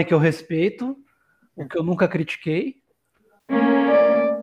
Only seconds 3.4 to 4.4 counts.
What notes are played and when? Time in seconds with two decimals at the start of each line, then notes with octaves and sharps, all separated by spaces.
3.52 A3 A#3 C#4
3.89 D5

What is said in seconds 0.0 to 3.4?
que eu respeito, o que eu nunca critiquei,